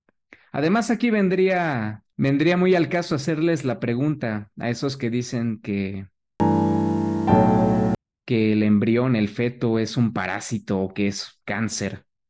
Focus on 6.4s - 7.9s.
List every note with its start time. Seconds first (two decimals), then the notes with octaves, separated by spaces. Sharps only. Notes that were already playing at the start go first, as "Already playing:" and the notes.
Already playing: G2 E3 A3 G#5 A#5
7.27 B1 A2 F#3 G5 A5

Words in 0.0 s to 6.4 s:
Además aquí vendría vendría muy al caso hacerles la pregunta a esos que dicen que